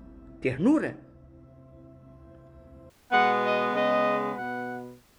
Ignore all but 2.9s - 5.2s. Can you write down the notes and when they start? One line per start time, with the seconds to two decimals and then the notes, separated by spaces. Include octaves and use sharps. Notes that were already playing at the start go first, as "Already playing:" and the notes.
3.11 B2 G#3 B3 F#5
3.42 D#5
3.73 C#3 G#3 B3 D#5
4.35 B2 B3 F#5